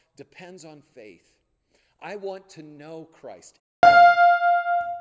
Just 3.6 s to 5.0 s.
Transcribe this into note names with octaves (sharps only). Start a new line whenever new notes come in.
F5